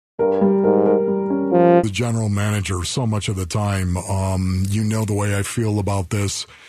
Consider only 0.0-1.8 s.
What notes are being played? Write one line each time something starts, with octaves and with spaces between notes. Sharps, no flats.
G2 A#4
G3
G#2 A#4
A#4
G3
C#4
F3 F4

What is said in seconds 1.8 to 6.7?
a general manager so much of the time. Um, you know the way I feel about this.